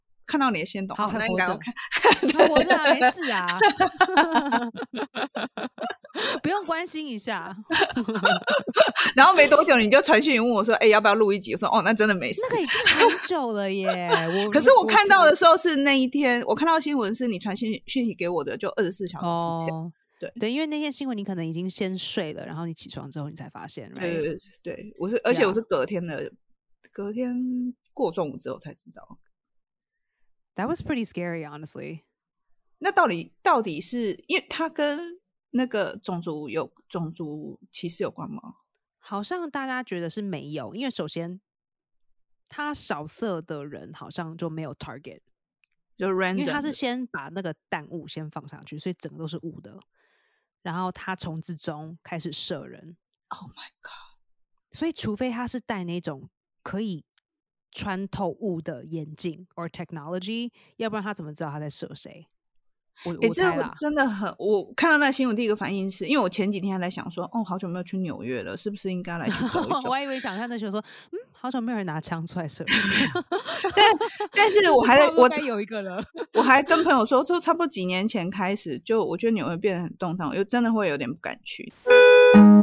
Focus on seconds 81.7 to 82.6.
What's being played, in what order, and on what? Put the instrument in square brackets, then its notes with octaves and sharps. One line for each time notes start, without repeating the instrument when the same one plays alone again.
[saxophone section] G#4 B4
[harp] G#3 D#4